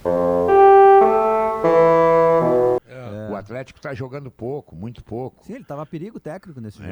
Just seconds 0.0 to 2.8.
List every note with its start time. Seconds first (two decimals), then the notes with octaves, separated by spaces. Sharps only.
0.05 F2
0.48 G4
1.01 A3
1.64 E3
2.41 B2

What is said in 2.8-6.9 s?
É. O Atlético está jogando pouco, muito pouco. Sim, ele estava perigo técnico nesse jogo.